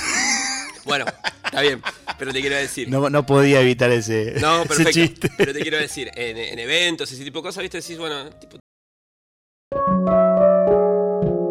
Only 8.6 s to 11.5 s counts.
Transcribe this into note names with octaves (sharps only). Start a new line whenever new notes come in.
C#5
F#3
E5
D5
G#4
F3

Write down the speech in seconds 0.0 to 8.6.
Bueno, está bien, pero te quiero decir. no, no podía evitar ese, No, ese perfecto. chiste. Pero te quiero decir, en, en eventos, ese tipo de cosas, viste, decís, bueno, tipo